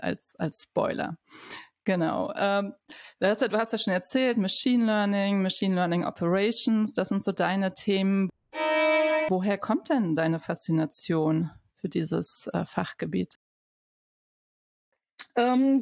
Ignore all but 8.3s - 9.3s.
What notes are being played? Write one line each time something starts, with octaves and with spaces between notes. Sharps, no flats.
D#4 E4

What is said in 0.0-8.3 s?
als, als Spoiler. Genau. Ähm, du hast ja schon erzählt, Machine Learning, Machine Learning Operations, das sind so deine Themen.